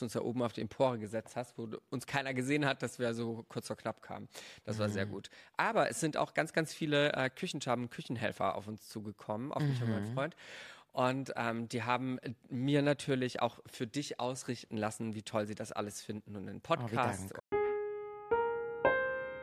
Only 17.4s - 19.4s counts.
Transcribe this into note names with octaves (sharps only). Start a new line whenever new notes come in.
G#4
A#4
C5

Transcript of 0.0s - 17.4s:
du uns da oben auf die Empore gesetzt hast, wo uns keiner gesehen hat, dass wir so kurz vor knapp kamen. Das war sehr gut. Aber es sind auch ganz, ganz viele äh, Küchenschaben, Küchenhelfer auf uns zugekommen, auf mich und meinen Freund. Und ähm, die haben mir natürlich auch für dich ausrichten lassen, wie toll sie das alles finden und den Podcast danke.